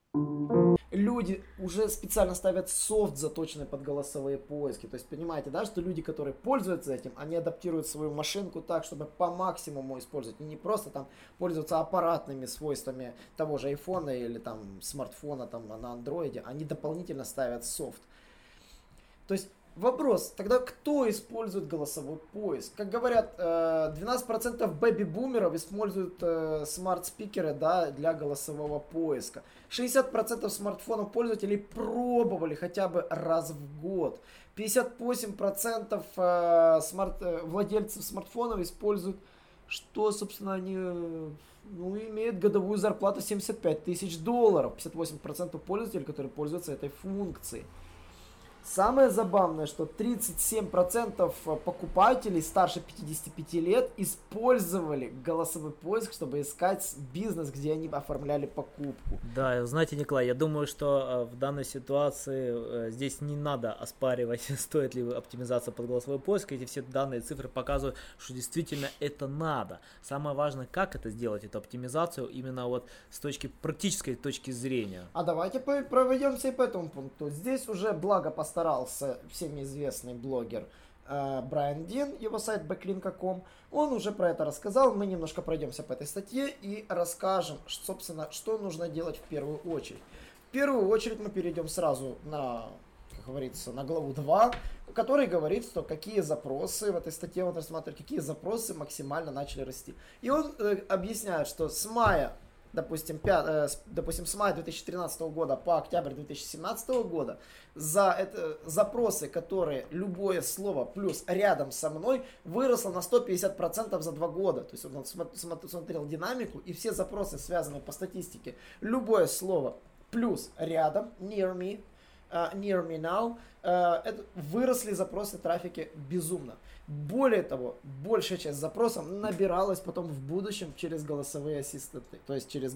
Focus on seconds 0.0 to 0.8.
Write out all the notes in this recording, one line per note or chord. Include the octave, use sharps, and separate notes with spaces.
D3
F3 A#3